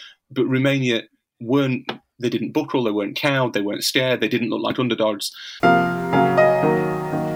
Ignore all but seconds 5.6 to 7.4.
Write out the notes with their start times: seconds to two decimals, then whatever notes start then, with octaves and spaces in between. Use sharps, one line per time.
5.63 C3 F3 A#3 F5
6.13 C#3 F#3 A#3 F5
6.37 D#5
6.63 D#3 F#3 A#3
7.12 D#3 F#3 A#3